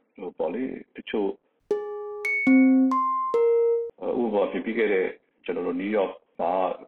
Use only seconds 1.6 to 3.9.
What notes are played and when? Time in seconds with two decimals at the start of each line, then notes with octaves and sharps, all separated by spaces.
1.71 G#4
2.25 C#7
2.47 C4
2.91 C6
3.34 A#4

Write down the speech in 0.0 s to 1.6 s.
ဟိုပေါ့လေတချို့